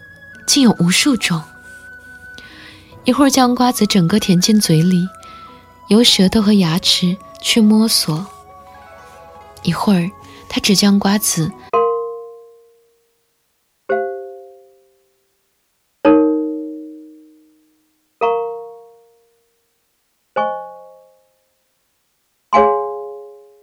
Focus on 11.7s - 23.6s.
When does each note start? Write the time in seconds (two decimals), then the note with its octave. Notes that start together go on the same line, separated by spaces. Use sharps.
11.73 A#4 F5 C6
13.89 G4 C5 F5
16.05 D#4 A#4 C#5
18.21 A#4 F5 A#5 C#6
20.36 C5 D#5 G#5 C#6
22.53 G#4 C#5 F5 G#5 C6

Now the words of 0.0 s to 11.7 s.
竟有无数种。一会儿将瓜子整个填进嘴里，由舌头和牙齿去摸索。一会儿，他只将瓜子